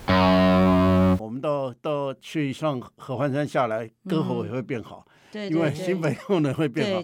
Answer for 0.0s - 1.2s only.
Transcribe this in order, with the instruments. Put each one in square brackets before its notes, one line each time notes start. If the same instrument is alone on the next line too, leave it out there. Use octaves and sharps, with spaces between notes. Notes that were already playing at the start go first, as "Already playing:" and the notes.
[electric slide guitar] F#2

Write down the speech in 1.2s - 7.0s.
我们到到去上合欢山下来，歌喉也会变好。对，因为新北功能会变好。